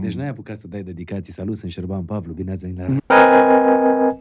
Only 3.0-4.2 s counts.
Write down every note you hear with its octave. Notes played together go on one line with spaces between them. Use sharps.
C4 A#4 B4 D#5 G#5